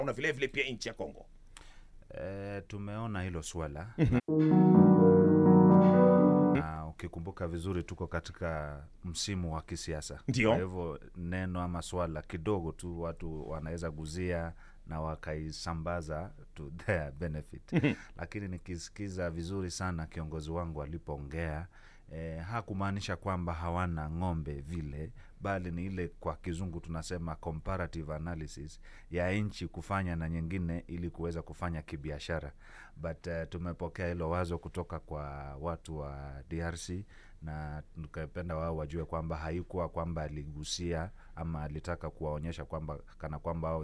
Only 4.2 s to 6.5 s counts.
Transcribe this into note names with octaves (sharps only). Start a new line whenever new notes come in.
D#3
F#3
G2
A#3
D#3
F#3
G3
B3
D3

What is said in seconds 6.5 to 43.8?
na ukikumbuka vizuri tuko katika msimu wa kisiasa. Kwa hivyo neno ama swala kidogo tu watu wanaweza guzia na wakaisambaza to their benefit. Lakini nikisikiza vizuri sana kiongozi wangu alipoongea eh, hakumaanisha kwamba hawana ng'ombe vile bali ni ile kwa kizungu tunasema comparative analysis ya nchi kufanya na nyingine ili kuweza kufanya kibiashara. But uh, tumepokea hilo wazo kutoka kwa watu wa drc na tukapenda wao wajue kwamba haikuwa kwamba aligusia ama alitaka kuwaonyesha kwamba kana kwamba wao